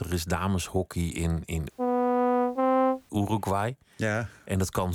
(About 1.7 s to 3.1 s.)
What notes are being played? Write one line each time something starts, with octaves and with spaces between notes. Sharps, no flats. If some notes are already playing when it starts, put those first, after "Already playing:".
B3
C4